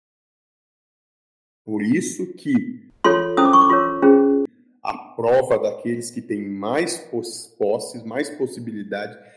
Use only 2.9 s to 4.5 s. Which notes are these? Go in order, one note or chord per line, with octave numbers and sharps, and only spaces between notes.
F4 A4 C#5 C6
C#4 E4 A4 C5 D#6
D6
C#6
D6
F4 A#4 C#5 C6
C#4 F4 G#4 C5